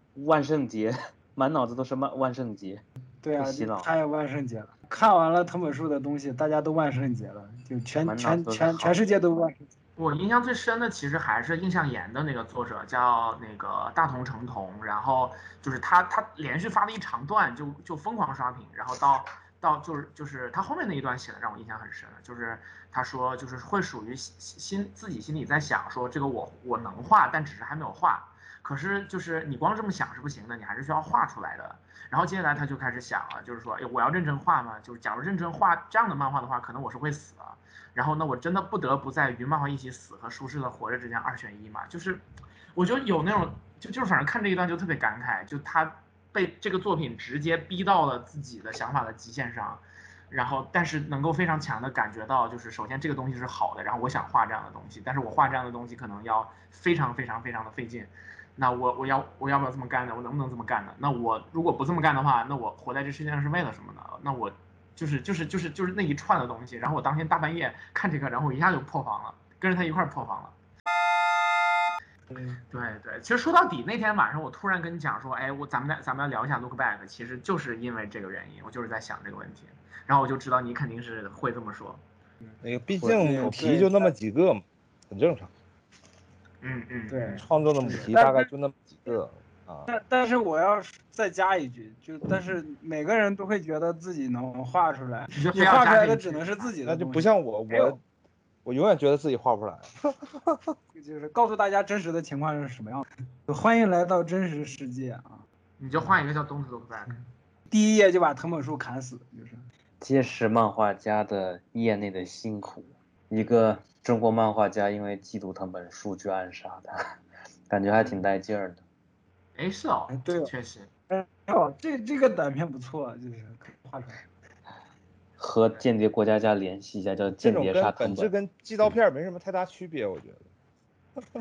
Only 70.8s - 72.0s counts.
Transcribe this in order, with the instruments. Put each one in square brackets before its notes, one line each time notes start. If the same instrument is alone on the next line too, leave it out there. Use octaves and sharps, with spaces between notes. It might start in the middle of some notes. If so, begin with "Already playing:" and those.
[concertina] F5 A5 D#6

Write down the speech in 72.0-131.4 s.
嗯，对对。其实说到底，那天晚上我突然跟你讲说，哎，我咱们咱们要聊一下 Look Back，其实就是因为这个原因，我就是在想这个问题。然后我就知道你肯定是会这么说。那个毕竟母题就那么几个嘛，很正常。嗯嗯，对，创作的母题大概就那么几个。但但是我要再加一句，就但是每个人都会觉得自己能画出来，你画出来的只能是自己的，那就不像我，我我永远觉得自己画不出来。就是告诉大家真实的情况是什么样的，欢迎来到真实世界啊！你就画一个叫东子都不在，第一页就把藤本树砍死，就是揭示漫画家的业内的辛苦。一个中国漫画家因为嫉妒藤本树去暗杀他，感觉还挺带劲儿的。哎，是哦，对，确实，哎哦，这这个短片不错，就是画出来。和间谍过家家联系一下，叫间谍杀本质跟寄刀片没什么太大区别，我觉得。